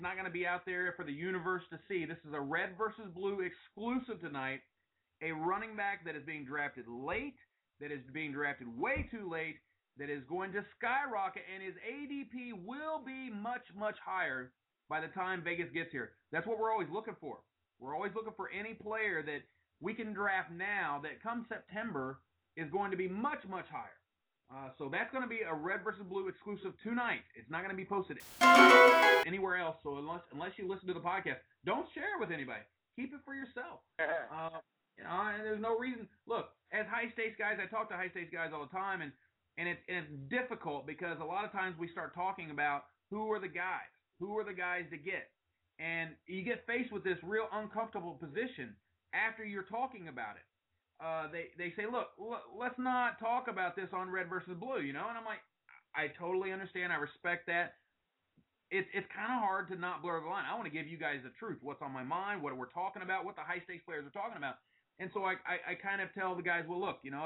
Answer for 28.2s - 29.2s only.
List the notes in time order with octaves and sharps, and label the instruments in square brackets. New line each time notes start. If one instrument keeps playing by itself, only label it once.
[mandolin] C4 F4
C4 C#4 F#4 A4
B4 E5 C#6
E4
G#4 B4 G#5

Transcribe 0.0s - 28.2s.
not going to be out there for the universe to see. This is a Red versus Blue exclusive tonight. A running back that is being drafted late, that is being drafted way too late, that is going to skyrocket, and his ADP will be much much higher by the time Vegas gets here. That's what we're always looking for. We're always looking for any player that we can draft now that come September is going to be much, much higher. Uh, so that's going to be a red versus blue exclusive tonight. It's not going to be posted